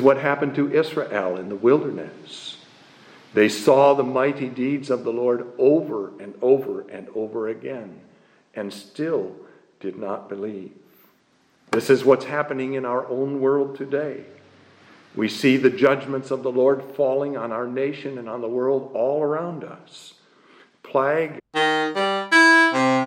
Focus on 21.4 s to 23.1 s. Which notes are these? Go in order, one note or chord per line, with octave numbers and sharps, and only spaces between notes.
D#3
G3
E4
C3